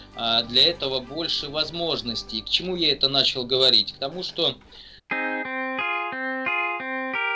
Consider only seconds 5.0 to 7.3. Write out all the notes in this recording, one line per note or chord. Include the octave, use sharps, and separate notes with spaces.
C4 D#4 G#4
C4
F4 G#4
C4
F4 G#4
C4
G4 A#4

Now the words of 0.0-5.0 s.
а, для этого больше возможностей. К чему я это начал говорить? К тому, что